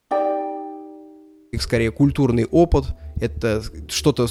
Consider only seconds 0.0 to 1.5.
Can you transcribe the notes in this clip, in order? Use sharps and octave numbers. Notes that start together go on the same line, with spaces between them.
D#4 G4 D5 G5